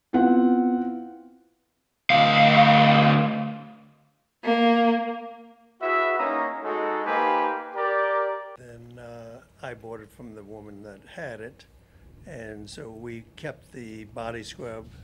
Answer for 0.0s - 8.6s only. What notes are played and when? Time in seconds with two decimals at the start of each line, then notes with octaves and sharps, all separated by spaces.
0.13 B3 C4 E4 F4 F#5
2.10 D2 F5
4.44 A#3
5.81 E4 F#4 G#4 B4 E5
6.19 A#3 C#4 D#4 C#5 A#5 D#6
6.63 G#3 D#4 F#4 A4
7.05 A#3 D#4 G4 B4 C5 G#5
7.75 G4 A#4 D5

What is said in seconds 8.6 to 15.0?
then uh, I bought it from the woman that had it. And so we kept the body scrub